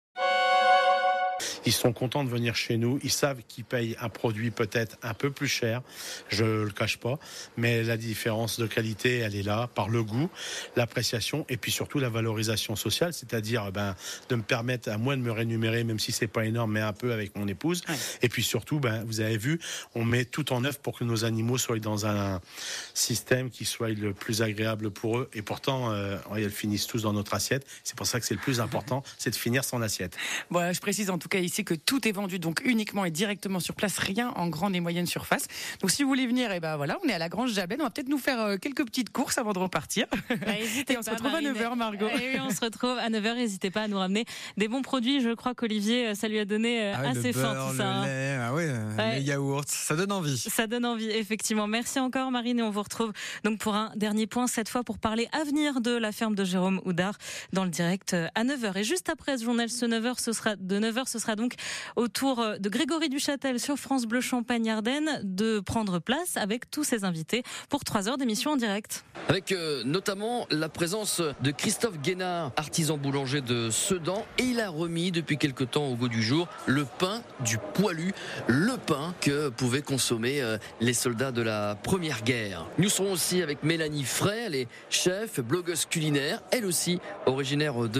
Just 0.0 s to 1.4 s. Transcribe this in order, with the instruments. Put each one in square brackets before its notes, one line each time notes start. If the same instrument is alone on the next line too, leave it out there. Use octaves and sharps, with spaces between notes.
[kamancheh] C5 C#5 [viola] F#5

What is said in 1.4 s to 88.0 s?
ils sont contents de venir chez nous. Ils savent qu'ils payent un produit peut-être un peu plus cher. Je le cache pas, mais la différence de qualité, elle est là par le goût, l'appréciation et puis surtout la valorisation sociale, c'est-à-dire ben de me permettre à moi de me rémunérer, même si c'est pas énorme, mais un peu avec mon épouse. Et puis surtout, ben vous avez vu, on met tout en œuvre pour que nos animaux soient dans un système qui soit le plus agréable pour eux. Et pourtant, euh, ils finissent tous dans notre assiette. C'est pour ça que c'est le plus important, c'est de finir son assiette. Bon, je précise en tout cas ici que tout est vendu donc uniquement et directement sur place, rien en grande et moyenne surface. Donc si vous voulez venir, et eh ben voilà, on est à la Grange Jabenne. On va peut-être nous faire euh, quelques petites courses course avant de repartir. Bah, et on se retrouve à 9h, Margot. Et on se retrouve à 9h. N'hésitez pas à nous ramener des bons produits. Je crois qu'Olivier, euh, ça lui a donné euh, ah assez faim tout ça. Le lait, ah ouais, les yaourts, ça donne envie. Ça donne envie, effectivement. Merci encore, Marine. Et on vous retrouve donc pour un dernier point, cette fois pour parler avenir de la ferme de Jérôme Houdard dans le direct euh, à 9h. Et juste après ce journal, ce 9h, ce sera, de 9h, ce sera donc au tour de Grégory Duchâtel sur France Bleu Champagne-Ardenne de prendre place avec tous ses invités pour 3 heures d'émission en direct. Avec euh, notamment la présence de Christophe Guénard, artisan boulanger de Sedan, et il a remis depuis quelque temps au goût du jour le pain du poilu, le pain que pouvaient consommer euh, les soldats de la Première Guerre. Nous serons aussi avec Mélanie Frey, elle est chef, blogueuse culinaire, elle aussi originaire de